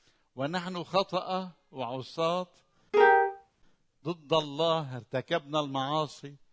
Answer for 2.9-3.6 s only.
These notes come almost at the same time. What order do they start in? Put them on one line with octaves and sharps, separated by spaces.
G#4 A#4 G4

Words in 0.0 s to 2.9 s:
ونحن خطأ وعصاة